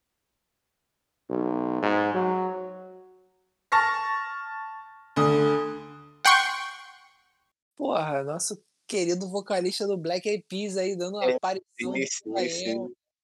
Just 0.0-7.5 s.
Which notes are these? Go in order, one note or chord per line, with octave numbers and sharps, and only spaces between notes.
B1
G#2
F#3
A5 C#6 F6 A#6
D2 D3 D#6
F#5 G5 C6 C#6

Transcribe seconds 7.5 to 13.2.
Porra, nosso querido vocalista do Black Eyed Peas aí, dando uma É, aparição. Sim, sim, sim.